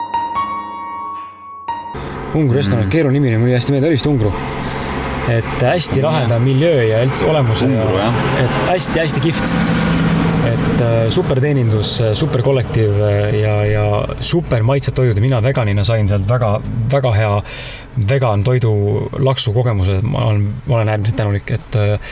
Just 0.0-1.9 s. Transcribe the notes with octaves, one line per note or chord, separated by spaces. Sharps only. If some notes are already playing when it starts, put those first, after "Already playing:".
Already playing: A#5
A#5
C#6
A#5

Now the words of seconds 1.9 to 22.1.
Ungru restoran mm., keeruline nimi, mul jäi hästi meelde, oli vist Ungru et hästi laheda miljöö ja üldse olemuse Umbru, ja et hästi-hästi kihvt. et äh, super teenindus, äh, super kollektiiv äh, ja, ja super maitsed toidud. Ja mina veganina sain sealt väga, väga hea vegan toidu laksu kogemuse, ma olen, ma olen äärmiselt tänulik, et